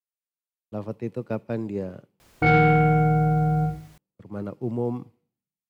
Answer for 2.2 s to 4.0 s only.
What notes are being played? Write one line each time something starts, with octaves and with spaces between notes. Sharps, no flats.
A#1 D#3 F#5 F6 C#7